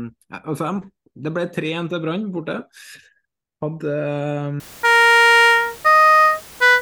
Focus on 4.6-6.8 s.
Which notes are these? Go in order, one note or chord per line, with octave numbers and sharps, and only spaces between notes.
A#4
D#5
B4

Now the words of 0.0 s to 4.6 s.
altså, Det ble 3-1 til Brann borte. Hadde,